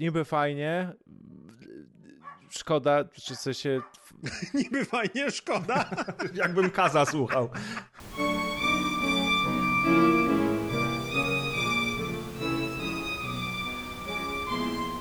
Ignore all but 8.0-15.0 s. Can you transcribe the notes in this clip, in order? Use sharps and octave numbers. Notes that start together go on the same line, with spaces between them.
F#3 A3 D4 C#6
D3 F#3 B3 D#4 D6
F#3 A3 C#4 D6
C#3 F#3 B3 D#4 D6
F3 A#3 C#4 E4
A2 E3 G#3 C#4 E4
C3 E3 G3 A#3 D6
C#3 F#3 A#3 C#4 D#6
A#2 F3 G#3 D6
C#3 F3 A3
C3 E3 A3 C#4 E4 E6
F3 G#3 C#4 E4 D#6
B2 F#3 B3 D6
F#3 B3 D#4
F3 G#3 C#4 D6
A#2 F3 G#3 B3 E4 C6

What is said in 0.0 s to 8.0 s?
niby fajnie, szkoda, czy chce się... niby fajnie, szkoda. Jakbym Kaza słuchał.